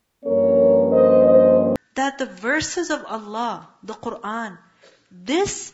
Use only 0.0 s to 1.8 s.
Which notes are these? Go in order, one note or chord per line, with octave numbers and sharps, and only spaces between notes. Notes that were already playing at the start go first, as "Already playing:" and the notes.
G2 F3 A#3 C#4 A#4 C#5
C5 D#5
C5 D#5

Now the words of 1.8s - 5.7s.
that the verses of Allah, the Quran, this